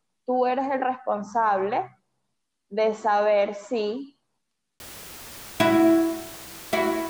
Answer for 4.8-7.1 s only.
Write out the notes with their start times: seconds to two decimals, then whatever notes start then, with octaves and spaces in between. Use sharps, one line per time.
5.60 E4 F#4
6.73 E4 F#4